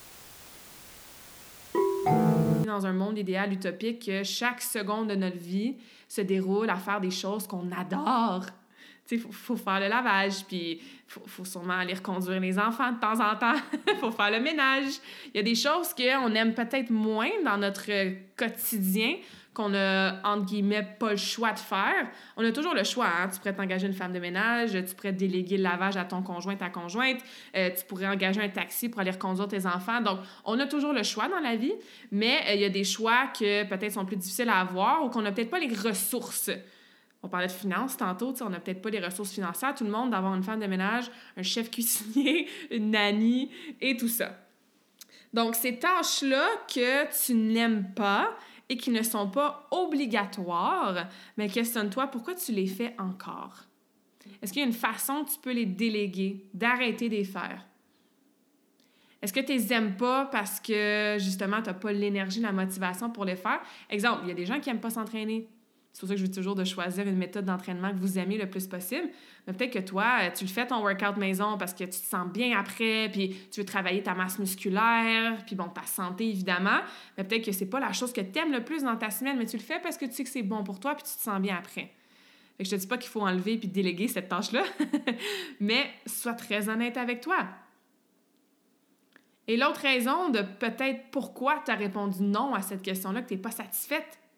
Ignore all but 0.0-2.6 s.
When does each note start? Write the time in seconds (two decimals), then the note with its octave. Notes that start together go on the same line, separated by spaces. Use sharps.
1.75 F4 G4
2.06 D#3 E3 A3 F#5 A5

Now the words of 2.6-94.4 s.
dans un monde idéal utopique, que chaque seconde de notre vie se déroule à faire des choses qu'on adore. Tu sais, il faut, faire le lavage, puis faut, faut, sûrement aller reconduire les enfants de temps en temps. Faut faire le ménage. Il y a des choses qu'on aime peut-être moins dans notre quotidien, qu'on a, entre guillemets, pas le choix de faire. On a toujours le choix. Hein? Tu pourrais t'engager une femme de ménage, tu pourrais déléguer le lavage à ton conjoint, ta conjointe, euh, tu pourrais engager un taxi pour aller reconduire tes enfants. Donc, on a toujours le choix dans la vie, mais euh, il y a des choix que peut-être sont plus difficiles à avoir ou qu'on n'a peut-être pas les ressources. On parlait de finances tantôt, on n'a peut-être pas les ressources financières, tout le monde, d'avoir une femme de ménage, un chef cuisinier, une nanny et tout ça. Donc, ces tâches-là que tu n'aimes pas et qui ne sont pas obligatoires, mais questionne-toi pourquoi tu les fais encore. Est-ce qu'il y a une façon que tu peux les déléguer, d'arrêter de les faire? Est-ce que tu les aimes pas parce que justement, tu n'as pas l'énergie, la motivation pour les faire? Exemple, il y a des gens qui n'aiment pas s'entraîner. C'est pour ça que je veux toujours de choisir une méthode d'entraînement que vous aimez le plus possible. Mais peut-être que toi, tu le fais ton workout maison parce que tu te sens bien après, puis tu veux travailler ta masse musculaire, puis bon, ta santé évidemment. Mais peut-être que c'est pas la chose que tu aimes le plus dans ta semaine, mais tu le fais parce que tu sais que c'est bon pour toi, puis tu te sens bien après. Fait que je te dis pas qu'il faut enlever puis déléguer cette tâche-là, mais sois très honnête avec toi. Et l'autre raison de peut-être pourquoi tu as répondu non à cette question-là, que tu n'es pas satisfaite,